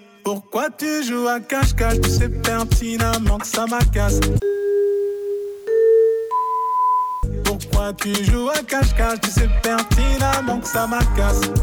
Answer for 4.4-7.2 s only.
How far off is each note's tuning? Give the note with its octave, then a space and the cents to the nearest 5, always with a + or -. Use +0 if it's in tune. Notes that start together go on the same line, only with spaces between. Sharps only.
G#4 -45
A4 +35
B5 +25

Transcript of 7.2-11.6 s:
Pourquoi tu joues à cache-cache, tu sais pertinemment que ça m'agace.